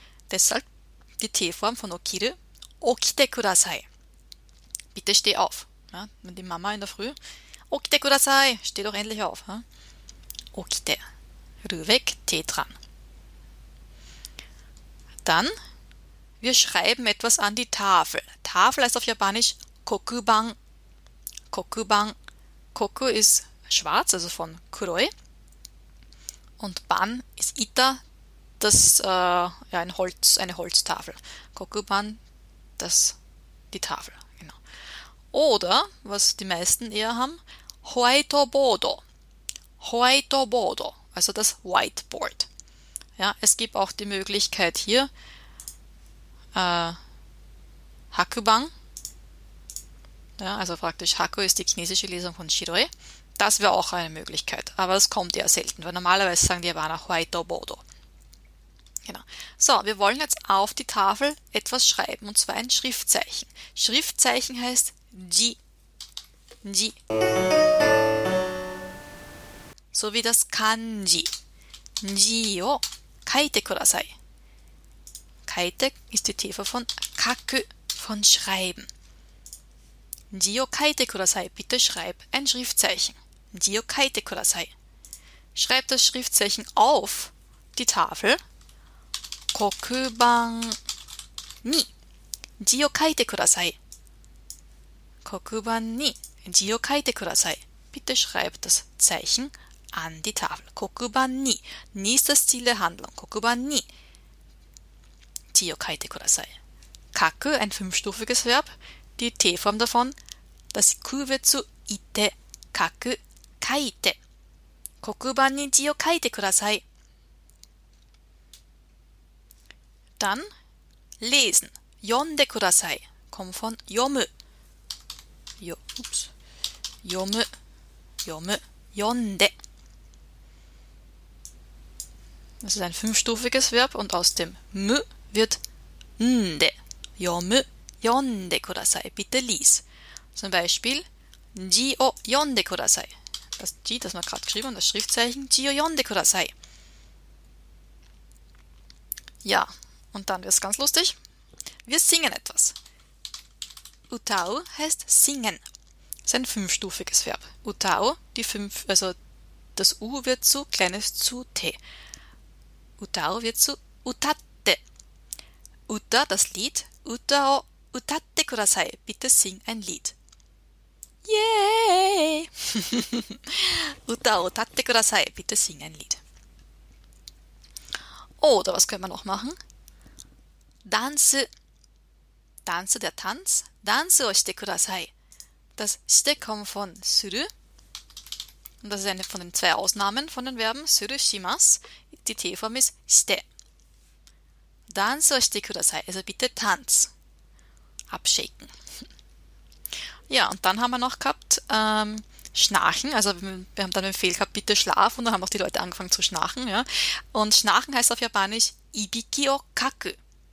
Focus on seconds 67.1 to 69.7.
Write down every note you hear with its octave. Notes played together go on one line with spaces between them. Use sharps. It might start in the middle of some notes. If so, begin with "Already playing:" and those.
Already playing: A2
F#4
F#3
D#4
A2 D4
F#3